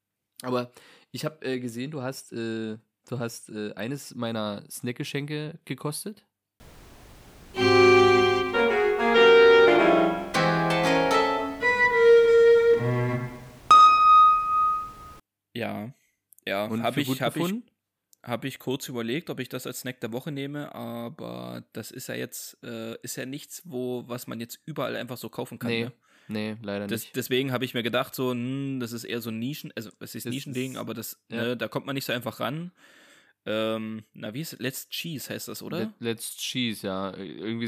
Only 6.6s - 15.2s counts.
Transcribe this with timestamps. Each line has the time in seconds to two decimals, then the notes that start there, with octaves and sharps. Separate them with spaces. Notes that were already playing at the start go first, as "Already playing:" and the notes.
7.56 G#2 C4 F#4 G4 C6
8.54 A#3 B3 C#4 A#4
8.69 F#4 G#4
8.99 A#3 G#4
9.15 F#2 B3 G4 A#4
9.67 A2 E3 D4 F4
9.79 F3 G3 G#3 C#4 D#4 E4
10.34 E3 G#3 C4 F#4 G4
10.70 B4 F#5 A5 C6
10.84 C#4 G#4 A#4 D#5
11.11 A4 D#5 E5
11.61 B4
11.93 A#4
12.27 A#4
12.78 B2
13.71 D#6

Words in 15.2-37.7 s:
Ja. Ja, Und habe ich, hab ich, befunden? hab ich kurz überlegt, ob ich das als Snack der Woche nehme, aber das ist ja jetzt, äh, ist ja nichts, wo, was man jetzt überall einfach so kaufen kann. Nee, Ne? Nee, leider Das, nicht. deswegen habe ich mir gedacht, so, hm, das ist eher so ein Nischen, also es ist Das Nischending, ist- aber das, ja. ne, da kommt man nicht so einfach ran. Ähm, na, wie ist es? Let's Cheese heißt das, oder? Let, let's Cheese, ja. Irgendwie